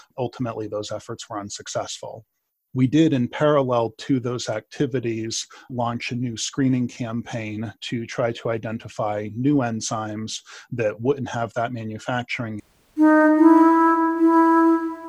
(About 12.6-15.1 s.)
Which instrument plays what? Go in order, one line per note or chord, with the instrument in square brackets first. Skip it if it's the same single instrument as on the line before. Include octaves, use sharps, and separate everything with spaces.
[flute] D#4
E4
E4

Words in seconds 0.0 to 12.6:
ultimately those efforts were unsuccessful we did, in parallel to those activities, launch a new screening campaign to try to identify new enzymes that wouldn't have that manufacturing